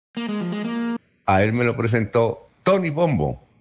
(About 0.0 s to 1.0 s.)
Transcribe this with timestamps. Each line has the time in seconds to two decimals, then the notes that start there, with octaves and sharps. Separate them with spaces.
0.17 A#3
0.29 G#3
0.41 F3
0.52 G#3
0.64 A#3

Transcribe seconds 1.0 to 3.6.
a él me lo presentó Tony Pombo.